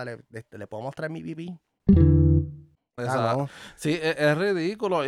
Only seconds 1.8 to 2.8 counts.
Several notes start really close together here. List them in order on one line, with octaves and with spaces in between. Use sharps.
G3 E2 E3 D3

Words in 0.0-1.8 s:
le, este, le puedo mostrar mi pipí.